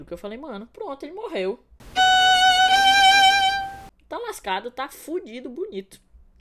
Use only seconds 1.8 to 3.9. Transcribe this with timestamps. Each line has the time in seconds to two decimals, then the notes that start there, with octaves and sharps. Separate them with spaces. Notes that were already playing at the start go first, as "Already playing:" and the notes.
1.97 F#5
2.70 G5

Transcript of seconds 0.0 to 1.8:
Que eu falei, mano, pronto, ele morreu.